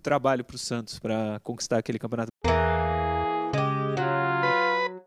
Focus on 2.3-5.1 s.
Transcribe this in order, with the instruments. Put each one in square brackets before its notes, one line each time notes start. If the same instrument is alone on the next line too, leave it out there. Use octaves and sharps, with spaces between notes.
[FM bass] E2 [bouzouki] E3 A#3 [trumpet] G#4
[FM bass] C#3 [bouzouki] G#3 G4
[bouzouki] F#3 [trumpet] F4
[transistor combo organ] B4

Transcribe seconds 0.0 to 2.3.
trabalho para o Santos para conquistar aquele Campeonato